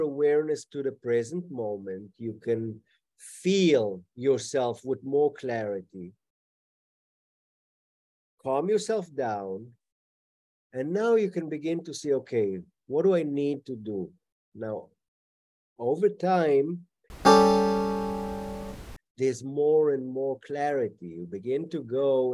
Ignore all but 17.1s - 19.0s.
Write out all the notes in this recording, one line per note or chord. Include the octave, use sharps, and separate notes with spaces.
G3 C#4 G4 A4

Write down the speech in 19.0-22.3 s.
there's more and more clarity. You begin to go